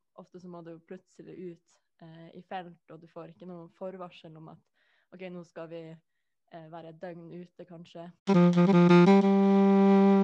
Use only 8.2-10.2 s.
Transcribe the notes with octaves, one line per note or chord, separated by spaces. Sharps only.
G3
F3
F3
G3
F3
F3
G3
G3